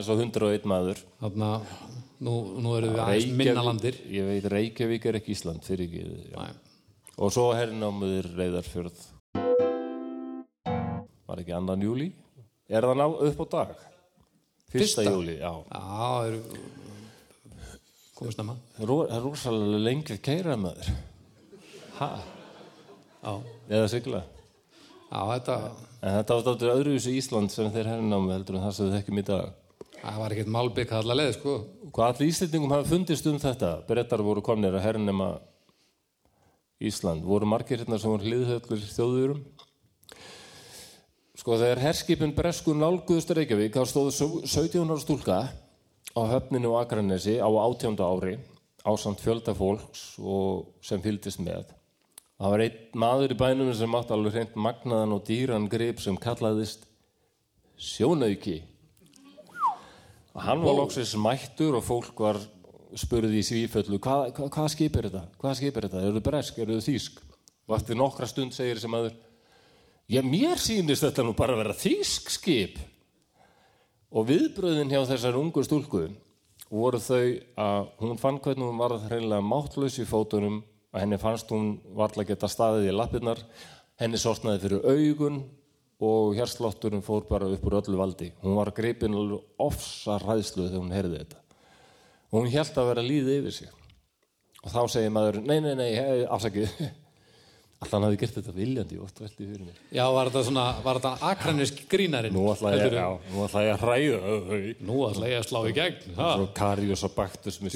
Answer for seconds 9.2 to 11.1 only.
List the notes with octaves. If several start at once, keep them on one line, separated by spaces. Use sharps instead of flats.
C4 D#4 F4 A4 B4
C4 E4 F4 G4
F#2 A#2 E3 C#4 F#5 A5